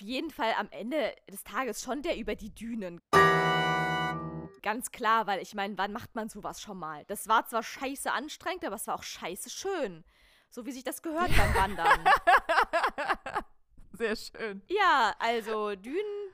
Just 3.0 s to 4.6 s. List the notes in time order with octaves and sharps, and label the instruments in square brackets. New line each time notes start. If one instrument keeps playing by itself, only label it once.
[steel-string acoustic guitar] D#2 E3 [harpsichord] G4 [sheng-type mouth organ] F#5 B5 [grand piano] D6 G#6 A#6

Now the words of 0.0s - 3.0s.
jeden Fall am Ende des Tages schon der über die Dünen.